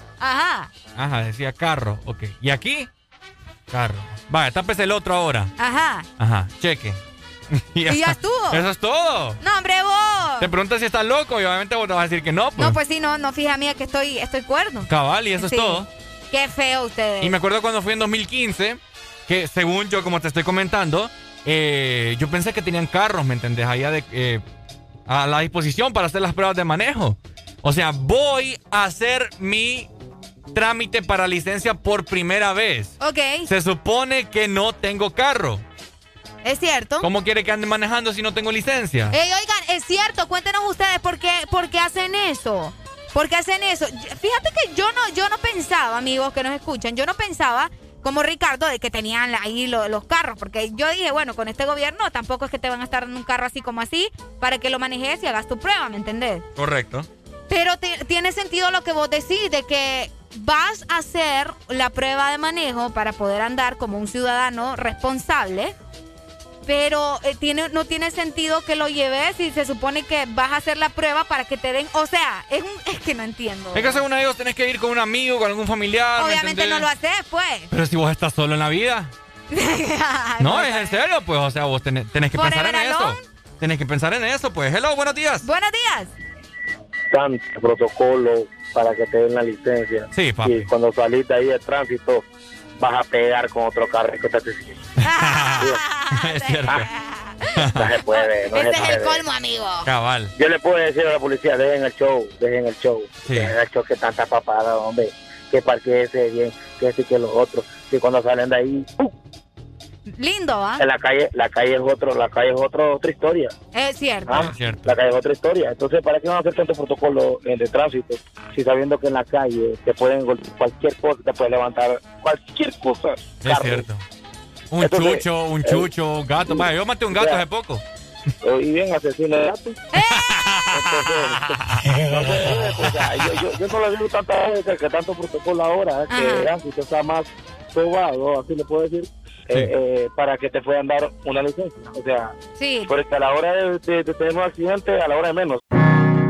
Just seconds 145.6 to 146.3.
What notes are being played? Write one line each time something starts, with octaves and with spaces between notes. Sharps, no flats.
B2 D#3 F#3 C#4 F#4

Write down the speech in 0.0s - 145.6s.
Ajá, Ajá, decía carro, ok. ¿Y aquí? Carro. Vaya, tápese el otro ahora. ajá. Ajá, cheque. Y ya estuvo. Eso es todo. No, hombre, vos. Te preguntas si estás loco y obviamente vos te vas a decir que no, pues. No, pues sí, no, no, fija mía que estoy, estoy cuerdo. Cabal, y eso Sí. es todo. Qué feo ustedes. Y me acuerdo cuando fui en 2015, que según yo, como te estoy comentando, eh, yo pensé que tenían carros, ¿me entendés? Allá de, eh, a la disposición para hacer las pruebas de manejo. O sea, voy a hacer mi trámite para licencia por primera vez. Ok, Se supone que no tengo carro. es cierto. ¿Cómo quiere que ande manejando si no tengo licencia? Ey, oigan, es cierto, cuéntenos ustedes por qué, por qué hacen eso. ¿Por qué hacen eso? Fíjate que yo no, yo no pensaba, amigos que nos escuchan, yo no pensaba como Ricardo de que tenían ahí lo- los carros, porque yo dije, bueno, con este gobierno tampoco es que te van a estar en un carro así como así para que lo manejes y hagas tu prueba, ¿me entendés? Correcto. Pero te- tiene sentido lo que vos decís, de que vas a hacer la prueba de manejo para poder andar como un ciudadano responsable, pero eh, tiene, no tiene sentido que lo lleves y se supone que vas a hacer la prueba para que te den, o sea, es, un, es que no entiendo. Es que según ellos tenés que ir con un amigo, con algún familiar. ¿me Obviamente no lo haces, pues. Pero si vos estás solo en la vida. No, es en serio, pues, o sea, vos tenés, tenés que pensar en eso. Tenés que pensar en eso, pues. Hello, buenos días. Buenos días. Tanto protocolo para que te den la licencia. Sí, papi. Y cuando salís de ahí de tránsito, vas a pegar con otro carro que te es cierto. No se puede, no se Este es el colmo, amigo. Cabal. Yo le puedo decir a la policía, dejen el show, dejen el show. Dejen el show que tanta papada, hombre. Que parque ese bien, que ese que los otros. Que cuando salen de ahí, ¡pum! Lindo, ¿ah? en la calle, la calle es otro, la calle es otro, otra historia. Es cierto. Ah, La calle es otra historia. Entonces, ¿para qué van a hacer tanto protocolo eh, de tránsito? Si sabiendo que en la calle te pueden golpear cualquier cosa, te puede levantar cualquier cosa. Es cierto. Un Entonces, chucho, un eh, chucho, un gato. Vaya, yo maté un gato hace poco. Y bien asesino de gatos. Entonces, no pues, yo, yo, yo no le digo tanta veces que tanto protocolo ahora, eh, que antes usted está más probado, así le puedo decir, eh, eh, para que te puedan dar una licencia. O sea, Sí. porque a la hora de, de- de tener un accidente, a la hora de menos,